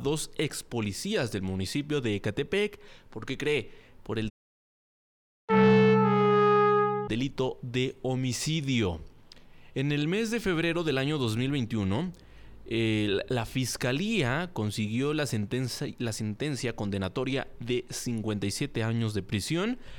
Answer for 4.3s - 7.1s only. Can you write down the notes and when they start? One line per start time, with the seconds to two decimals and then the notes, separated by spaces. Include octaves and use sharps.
5.50 C3 G3 A4
6.03 G#4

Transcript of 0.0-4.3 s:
dos ex policías del municipio de Ecatepec. ¿Por qué cree? Por el